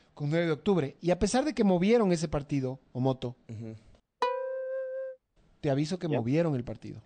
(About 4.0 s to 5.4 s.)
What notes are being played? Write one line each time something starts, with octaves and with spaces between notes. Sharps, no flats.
B4 C5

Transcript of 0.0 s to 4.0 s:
con 9 de octubre. Y a pesar de que movieron ese partido, Omoto, Ujú.